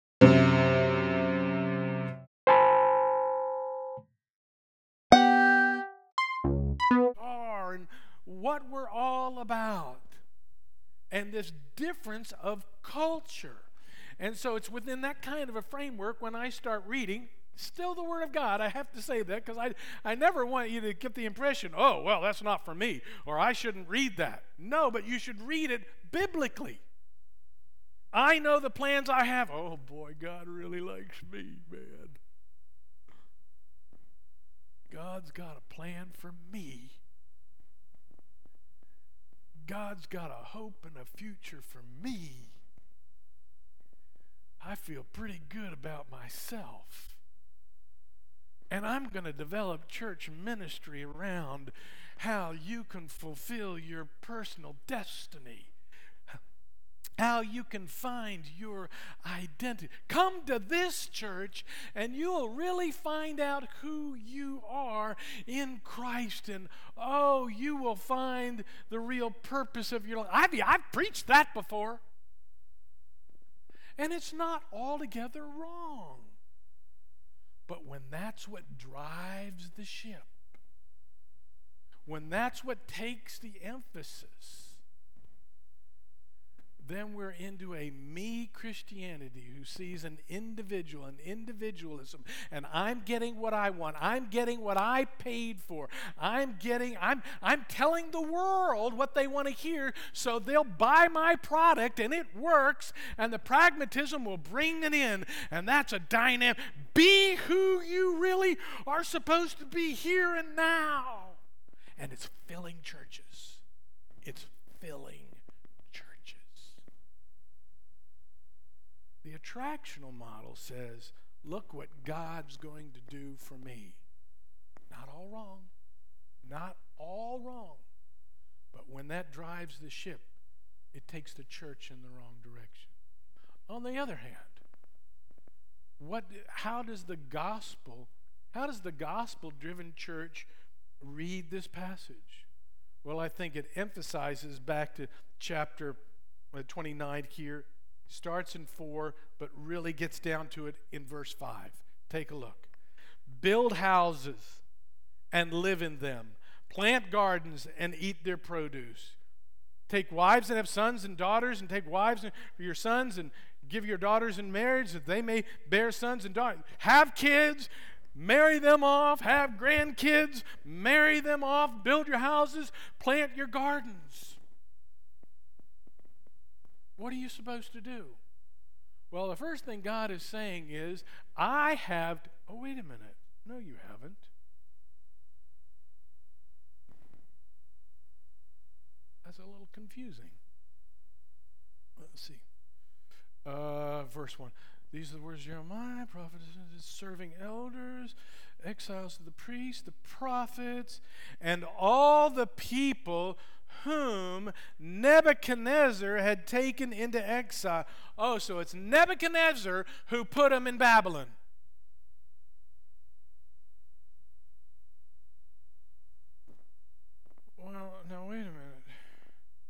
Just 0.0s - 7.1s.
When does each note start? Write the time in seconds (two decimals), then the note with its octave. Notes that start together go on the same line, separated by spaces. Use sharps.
0.21 F#2 C3
2.47 C5 G#5 A5 B5
5.12 B3 G4 F#5 G5
6.18 C6
6.44 C#2
6.80 B5
6.91 B3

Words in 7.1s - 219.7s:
are and what we're all about and this difference of culture. And so it's within that kind of a framework when I start reading, still the Word of God. I have to say that because I, I never want you to get the impression, oh, well, that's not for me, or I shouldn't read that. No, but you should read it biblically. I know the plans I have. Oh boy, God really likes me, man. God's got a plan for me God's got a hope and a future for me, I feel pretty good about myself. And I'm going to develop church ministry around how you can fulfill your personal destiny how you can find your identity. Come to this church and you'll really find out who you are in Christ. And oh, you will find the real purpose of your life. I've, I've preached that before. And it's not altogether wrong. But when that's what drives the ship, when that's what takes the emphasis, then we're into a me Christianity who sees an individual, an individualism, and I'm getting what I want. I'm getting what I paid for. I'm getting, I'm, I'm telling the world what they want to hear, so they'll buy my product and it works, and the pragmatism will bring it in, and that's a dynamic. Be who you really are supposed to be here and now. And it's filling churches. It's filling The attractional model says, look what God's going to do for me. Not all wrong. Not all wrong. But when that drives the ship, it takes the church in the wrong direction. On the other hand, what how does the gospel how does the gospel driven church read this passage? Well, I think it emphasizes back to chapter uh, 29 here starts in 4, but really gets down to it in verse 5. Take a look. Build houses and live in them, plant gardens and eat their produce. Take wives and have sons and daughters, and take wives for your sons and give your daughters in marriage that they may bear sons and daughters. Have kids, marry them off, have grandkids, marry them off, build your houses, plant your gardens. What are you supposed to do? Well, the first thing God is saying is, I have. To, oh, wait a minute. No, you haven't. That's a little confusing. Let's see. Uh, verse 1. These are the words of Jeremiah, prophet, serving elders, exiles to the priests, the prophets, and all the people whom Nebuchadnezzar had taken into exile. Oh, so it's Nebuchadnezzar who put him in Babylon. Well, now wait a minute.